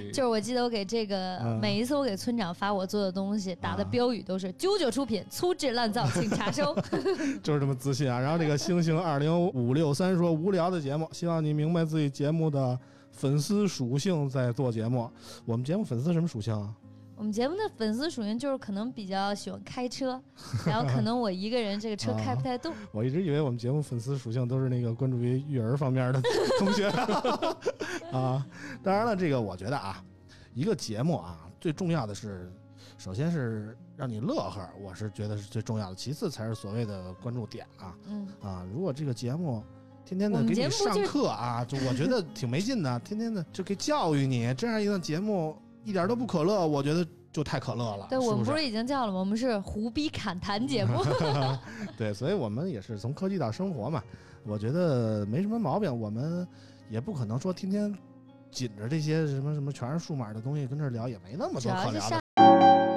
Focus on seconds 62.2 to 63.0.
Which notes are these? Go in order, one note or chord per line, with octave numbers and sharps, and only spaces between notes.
A2 F#3 C#4 G5
G5